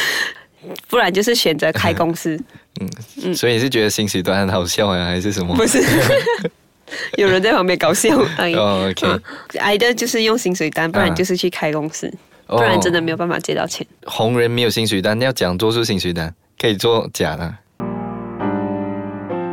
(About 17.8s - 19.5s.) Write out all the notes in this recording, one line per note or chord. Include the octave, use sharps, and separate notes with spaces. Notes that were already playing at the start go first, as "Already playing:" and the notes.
Already playing: A#1 A#2 G3
G#2 G3 D4
F3 C4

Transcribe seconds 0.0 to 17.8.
不然就是选择开公司。嗯嗯，所以你是觉得薪水单很好笑呀，还是什么？不是。有人在旁边搞笑而已。OK，挨的就是用薪水单，不然就是去开公司，不然真的没有办法借到钱。红人没有薪水单，要讲做出薪水单，可以做假的。